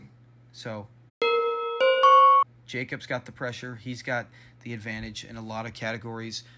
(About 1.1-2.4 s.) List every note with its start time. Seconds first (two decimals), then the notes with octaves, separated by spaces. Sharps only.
1.22 A#4
1.81 C5
2.03 C#6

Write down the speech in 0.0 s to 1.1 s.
So